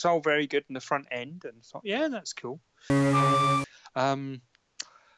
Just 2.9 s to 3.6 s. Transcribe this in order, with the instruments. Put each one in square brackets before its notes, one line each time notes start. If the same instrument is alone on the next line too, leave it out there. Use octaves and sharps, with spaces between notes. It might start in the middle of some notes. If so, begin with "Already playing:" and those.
Already playing: [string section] C#3
[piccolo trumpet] D6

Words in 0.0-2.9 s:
all very good in the front end and I thought yeah that's cool.